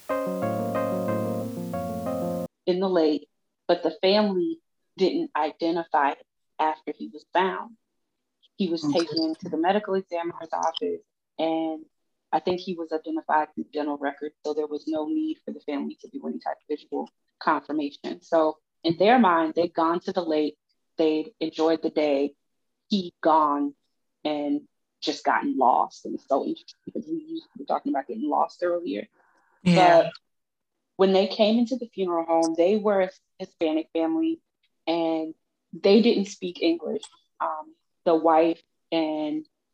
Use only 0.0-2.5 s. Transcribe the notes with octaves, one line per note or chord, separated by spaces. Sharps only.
C#4 C5 D#5
F#3
A2 C#5 F5
A#3
C#4 C5 D#5
F#3
A2 C5 D#5
A#3
C4
F3
F#2 C#5 F5
A3
C4 C5 D#5
F3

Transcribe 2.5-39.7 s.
in the lake, but the family didn't identify him after he was found. He was okay. taken to the medical examiner's office, and I think he was identified through dental records, so there was no need for the family to do any type of visual confirmation. So, in their mind, they'd gone to the lake, they'd enjoyed the day, he'd gone and just gotten lost. And it's so interesting because we were talking about getting lost earlier. Yeah. But when they came into the funeral home, they were a Hispanic family and they didn't speak English. Um, the wife and